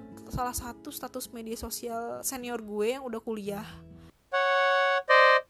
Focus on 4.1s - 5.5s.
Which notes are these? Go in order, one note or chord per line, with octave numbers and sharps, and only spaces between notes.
C#5 F#5
C5 D5 D#5